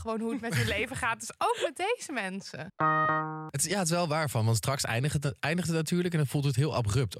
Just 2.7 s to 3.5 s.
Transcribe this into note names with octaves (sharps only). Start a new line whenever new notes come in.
D#3 D#5
D#3